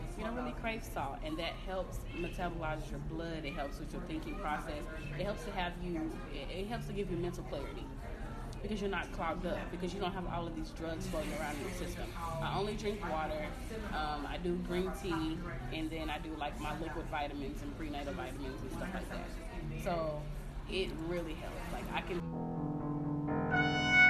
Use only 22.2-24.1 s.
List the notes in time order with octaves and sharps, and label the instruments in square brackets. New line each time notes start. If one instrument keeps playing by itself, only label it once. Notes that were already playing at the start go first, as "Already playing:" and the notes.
Already playing: [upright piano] E2
E1
D3
D3
D3
E1
[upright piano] D3 [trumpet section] F#5
[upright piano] E1